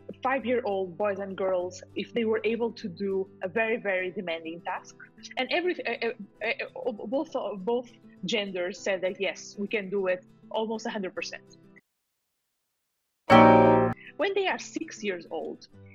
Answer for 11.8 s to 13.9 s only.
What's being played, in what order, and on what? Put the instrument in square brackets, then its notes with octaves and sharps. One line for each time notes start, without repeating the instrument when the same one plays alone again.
[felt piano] A#1 E6 [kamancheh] D#4 [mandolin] F#4 G4 C5 [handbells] C#5 G5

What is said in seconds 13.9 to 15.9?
when they are six years old